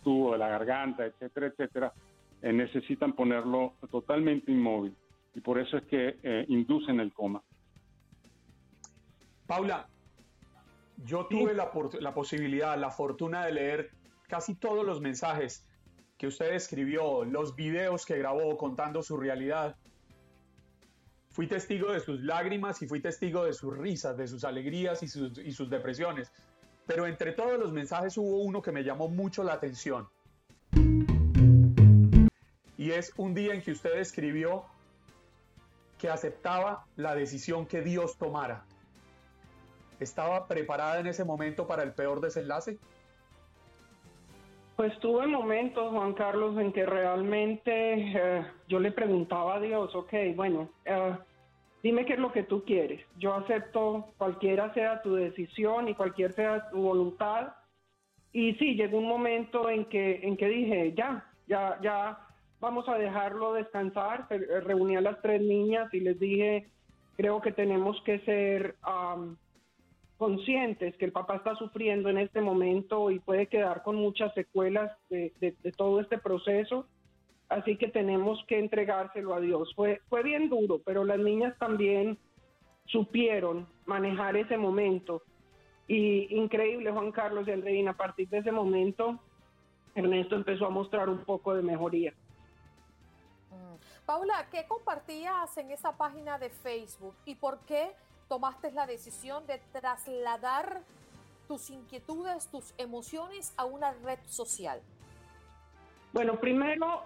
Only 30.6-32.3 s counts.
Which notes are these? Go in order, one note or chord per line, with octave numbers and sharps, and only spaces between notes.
A#1 D#4
D#2
F2 B2
G#2
D#3 A3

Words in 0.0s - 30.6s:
tubo de la garganta, etcétera, etcétera, necesitan ponerlo totalmente inmóvil y por eso es que inducen el coma. Paula, yo tuve la, posibilidad, la fortuna de leer casi todos los mensajes que usted escribió, los videos que grabó contando su realidad. Fui testigo de sus lágrimas y fui testigo de sus risas, de sus alegrías y sus, depresiones. Pero entre todos los mensajes hubo uno que me llamó mucho la atención.